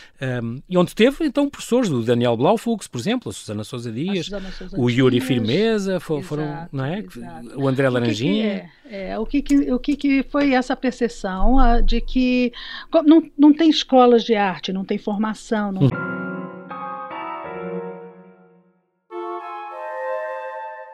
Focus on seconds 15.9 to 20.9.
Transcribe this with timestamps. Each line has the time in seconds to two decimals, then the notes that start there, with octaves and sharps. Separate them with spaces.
15.91 E3 F#3 C4 C#4 F6
16.70 C5 G#5 C#6 D#6
17.11 E4 F#4 D5 A5 A#5
17.44 F3 F#3 A#4 C#5
19.11 F4 A4 C#6
19.40 G#5 C6 E6
19.70 C5 D#5 A5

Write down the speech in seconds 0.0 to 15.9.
Um, e onde teve, então, professores do Daniel Blaufux, por exemplo, a Susana Sousa Dias, Sousa o Yuri Firmeza, for, foram, não é? Exato. O André Laranjinha. O que, que é? o que, que, o que, que foi essa percepção a, de que não, não tem escolas de arte, não tem formação, não, uhum.